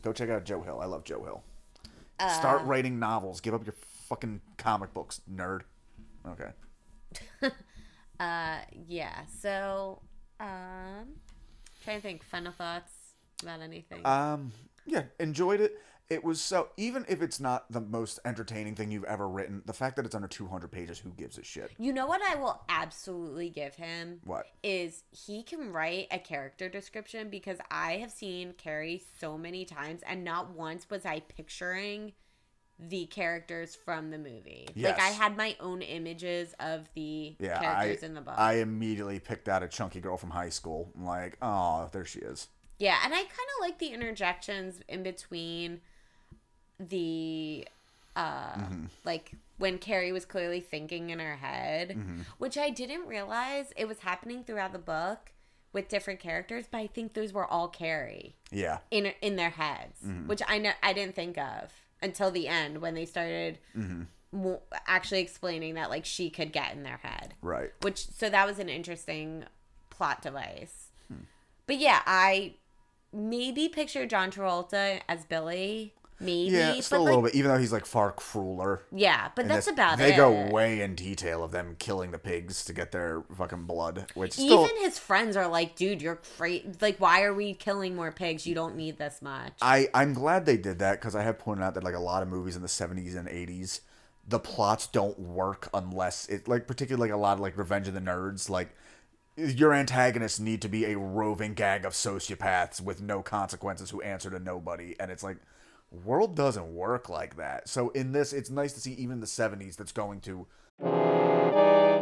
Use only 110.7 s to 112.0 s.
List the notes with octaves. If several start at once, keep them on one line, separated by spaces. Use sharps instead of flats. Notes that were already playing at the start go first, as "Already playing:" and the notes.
C3 E3 F3 D4 F#4 G#4
E3 G3 D#4 G#4 D5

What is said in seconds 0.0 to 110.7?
Go check out Joe Hill. I love Joe Hill. Uh, Start writing novels. Give up your fucking comic books, nerd. Okay. Uh, yeah. So, um, trying to think. Final thoughts about anything. Um, yeah, enjoyed it. It was so even if it's not the most entertaining thing you've ever written, the fact that it's under 200 pages, who gives a shit? you know what I will absolutely give him? What? is he can write a character description because I have seen Carrie so many times and not once was I picturing the characters from the movie. Yes. Like I had my own images of the Yeah, characters I in the book. I immediately picked out a chunky girl from high school. I'm like, oh, there she is. yeah, and I kind of like the interjections in between the uh Mm-hmm. like when Carrie was clearly thinking in her head, Mm-hmm. which I didn't realize it was happening throughout the book with different characters, but I think those were all Carrie. Yeah, in in their heads, Mm-hmm. which I know I didn't think of until the end when they started Mm-hmm. mo- actually explaining that like she could get in their head. right. Which so that was an interesting plot device. Hmm. but yeah, I maybe picture John Travolta as Billy. Maybe, Yeah, but a like, little bit, even though he's like far crueler. yeah, but that's this- about they it. They go way in detail of them killing the pigs to get their fucking blood, which still Even his friends are like, dude, you're crazy. Like, why are we killing more pigs? You don't need this much. I I'm glad they did that because I have pointed out that like a lot of movies in the 70s and 80s, the plots don't work unless it like particularly like a lot of like Revenge of the Nerds like your antagonists need to be a roving gang of sociopaths with no consequences who answer to nobody and it's like world doesn't work like that. So in this it's nice to see even the 70s that's going to